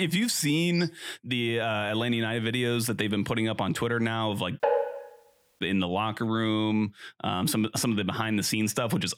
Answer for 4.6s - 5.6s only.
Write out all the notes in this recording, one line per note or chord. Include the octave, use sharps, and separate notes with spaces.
A#4 B4 C#5 G#5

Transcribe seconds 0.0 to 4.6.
if you've seen the uh, Atlanta United videos that they've been putting up on Twitter now of like